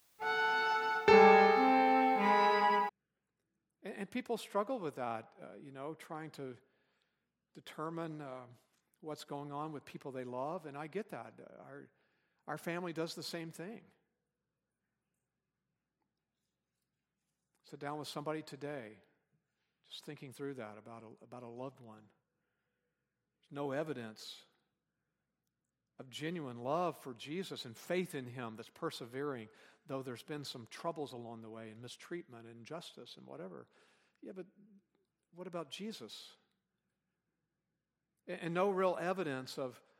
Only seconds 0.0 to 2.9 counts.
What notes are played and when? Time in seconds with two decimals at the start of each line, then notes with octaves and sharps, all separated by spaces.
0.22 A4 F#5
1.08 G3 G#3 A4
1.56 C4
2.17 G#3 B5